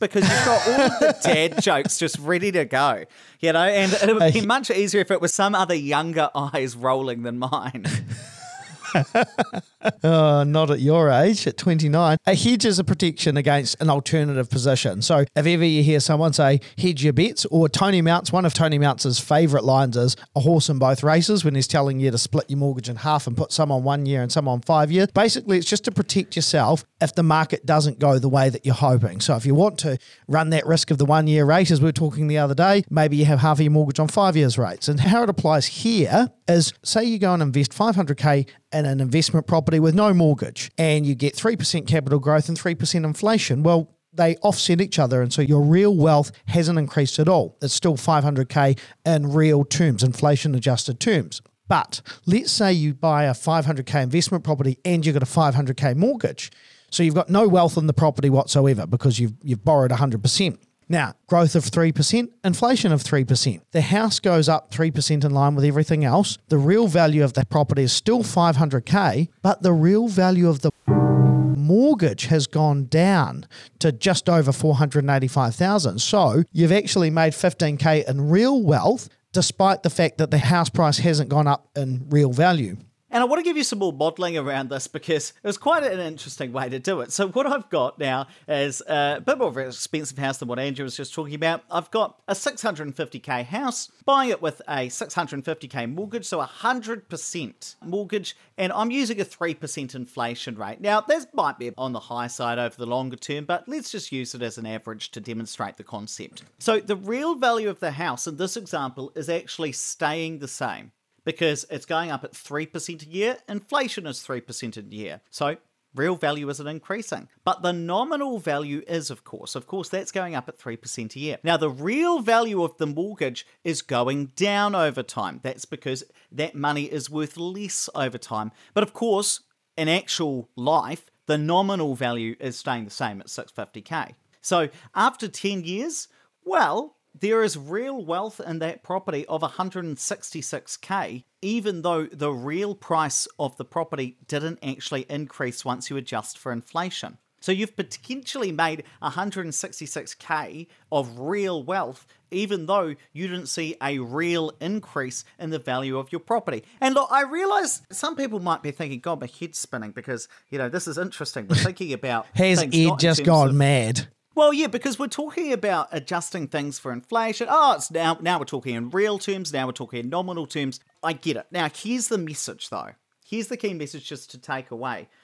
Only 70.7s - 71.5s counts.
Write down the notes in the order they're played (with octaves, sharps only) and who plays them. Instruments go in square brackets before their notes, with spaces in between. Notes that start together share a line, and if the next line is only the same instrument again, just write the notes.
[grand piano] G#2 D#3 G3 D4 [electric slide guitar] C3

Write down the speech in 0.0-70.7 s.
Because you've got all the dad jokes just ready to go, you know, and it would be much easier if it was some other younger eyes rolling than mine. Uh, not at your age, at 29. A hedge is a protection against an alternative position. So if ever you hear someone say hedge your bets, or Tony Mounts, one of Tony Mounts' favourite lines is a horse in both races when he's telling you to split your mortgage in half and put some on one year and some on five years. Basically, it's just to protect yourself if the market doesn't go the way that you're hoping. So if you want to run that risk of the one year rate, as we were talking the other day, maybe you have half of your mortgage on five years rates. And how it applies here is say you go and invest 500k in an investment property with no mortgage and you get 3% capital growth and 3% inflation. Well, they offset each other. And so your real wealth hasn't increased at all. It's still 500K in real terms, inflation adjusted terms. But let's say you buy a 500K investment property and you've got a 500K mortgage. So you've got no wealth in the property whatsoever because you've, you've borrowed 100%. Now, growth of 3%, inflation of 3%. The house goes up 3% in line with everything else. The real value of the property is still 500k, but the real value of the